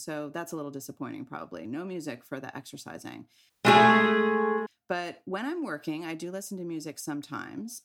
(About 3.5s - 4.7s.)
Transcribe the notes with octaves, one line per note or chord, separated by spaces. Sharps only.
G#3 A3 G#4